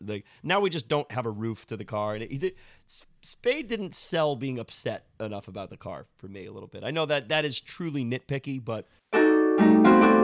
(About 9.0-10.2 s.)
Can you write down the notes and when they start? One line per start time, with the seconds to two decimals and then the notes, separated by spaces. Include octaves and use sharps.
9.13 D#4 F#4 A4 D5
9.58 G3 A3 D#4
9.84 F3 B3 C4 F4 F#4
10.01 F#4 A4 D5